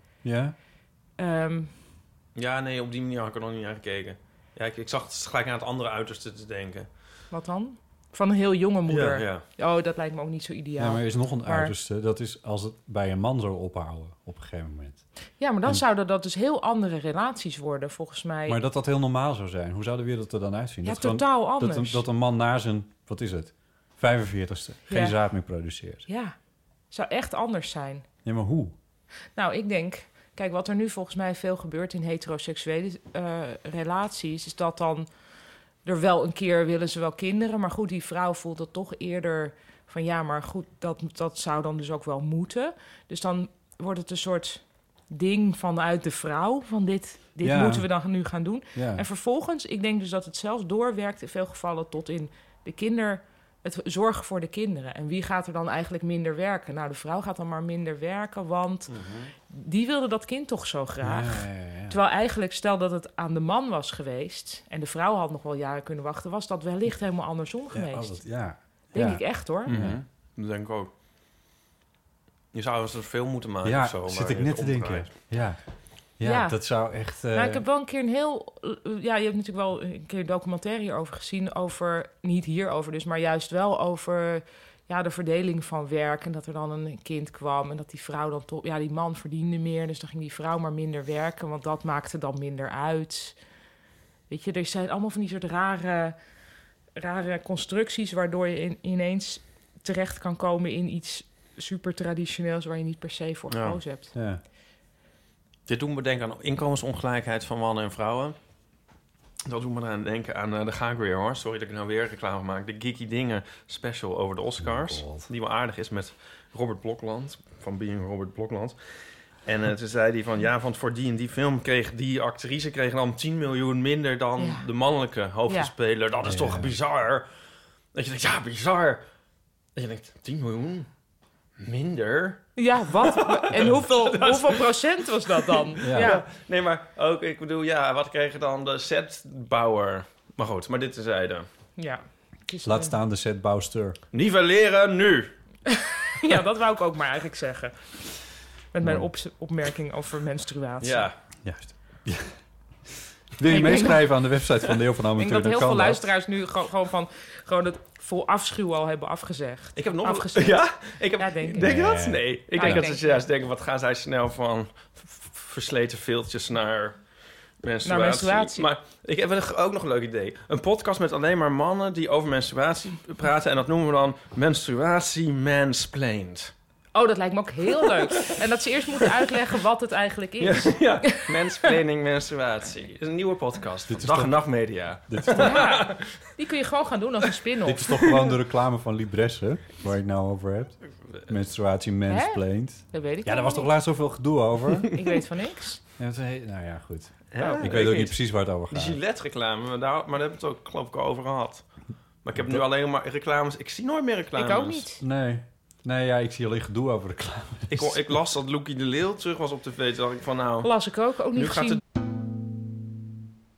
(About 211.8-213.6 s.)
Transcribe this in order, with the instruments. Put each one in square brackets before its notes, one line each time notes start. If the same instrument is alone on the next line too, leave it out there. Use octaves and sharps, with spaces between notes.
[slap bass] A2 B3